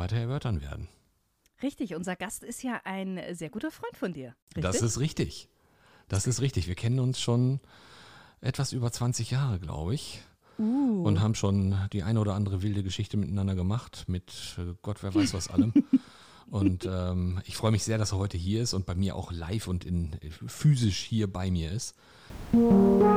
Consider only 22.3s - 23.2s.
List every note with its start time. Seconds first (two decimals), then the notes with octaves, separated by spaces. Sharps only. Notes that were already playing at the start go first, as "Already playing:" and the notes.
22.54 A#3
22.71 G3
23.01 G#4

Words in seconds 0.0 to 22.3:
weiter erörtern werden. Richtig, unser Gast ist ja ein sehr guter Freund von dir. Richtig? Das ist richtig. Das ist richtig. Wir kennen uns schon etwas über 20 Jahre, glaube ich. Uh. Und haben schon die eine oder andere wilde Geschichte miteinander gemacht, mit äh, Gott, wer weiß was allem. Und ähm, ich freue mich sehr, dass er heute hier ist und bei mir auch live und in, physisch hier bei mir ist.